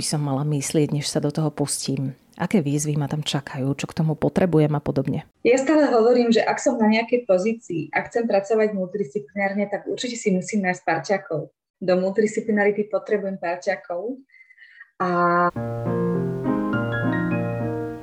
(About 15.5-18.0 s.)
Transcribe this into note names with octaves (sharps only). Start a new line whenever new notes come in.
A#2
F3 A#3
C3
G#3 C4 D#4
A#2 F6
G#6
F3 C4 D#4
A#6
A#2 D#7
A#3 D#4